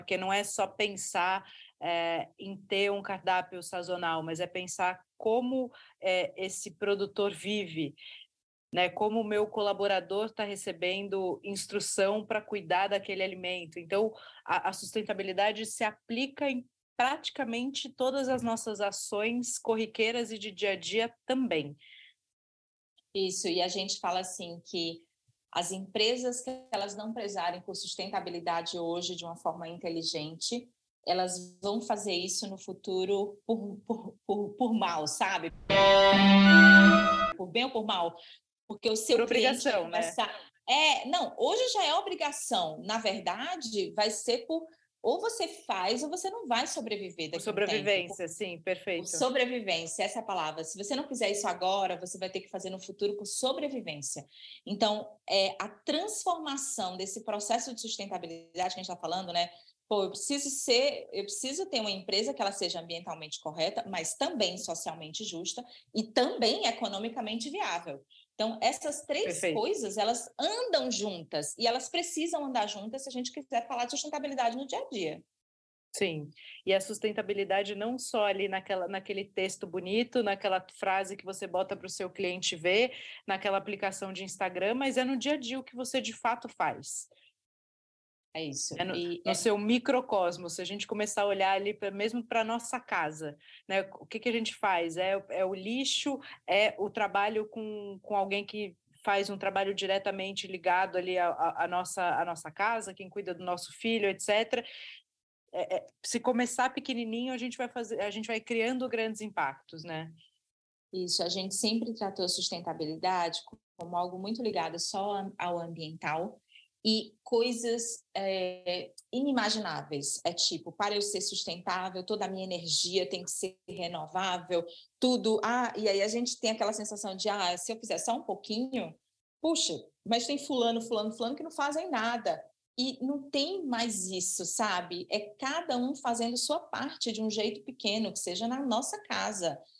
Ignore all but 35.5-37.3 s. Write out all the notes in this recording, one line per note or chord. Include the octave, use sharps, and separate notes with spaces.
G4 D5 B5
G3
E4 F#6
E5 D#6